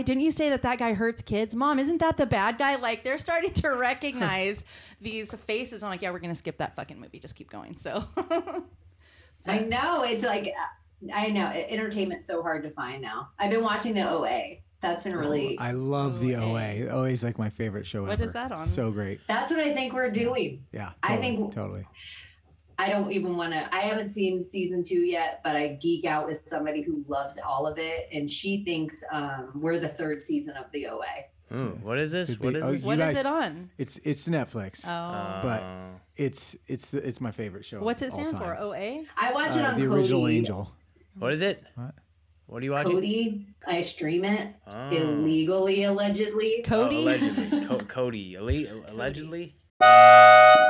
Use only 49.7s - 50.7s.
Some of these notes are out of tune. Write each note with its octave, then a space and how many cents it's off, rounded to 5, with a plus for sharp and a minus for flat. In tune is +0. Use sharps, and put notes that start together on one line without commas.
D#5 +0 F#5 +0